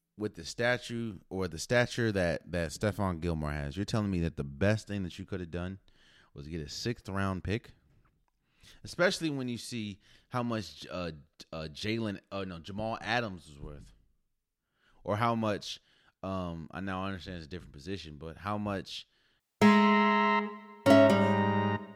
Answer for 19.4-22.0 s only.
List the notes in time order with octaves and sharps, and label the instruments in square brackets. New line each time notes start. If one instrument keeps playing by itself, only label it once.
[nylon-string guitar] G#3 [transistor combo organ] E5 A#5 C6
[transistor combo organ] G#2 A#5 [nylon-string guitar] C#4 E5
[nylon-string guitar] G3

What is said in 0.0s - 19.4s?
with the statue or the stature that that Stephon Gilmore has, you're telling me that the best thing that you could have done was get a sixth round pick, especially when you see how much uh, uh, Jalen, uh, no Jamal Adams was worth, or how much. Um, I now understand it's a different position, but how much